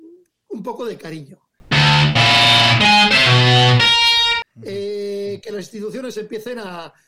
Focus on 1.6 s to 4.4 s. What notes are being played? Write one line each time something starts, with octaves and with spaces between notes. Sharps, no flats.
D2
A#2 E4
G#3 G#5
C5 E5
B2
A#4